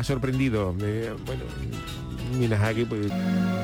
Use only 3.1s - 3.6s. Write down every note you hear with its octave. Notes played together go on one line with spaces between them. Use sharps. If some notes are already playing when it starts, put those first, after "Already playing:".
Already playing: G#2 F#3 A#3 C#5 F5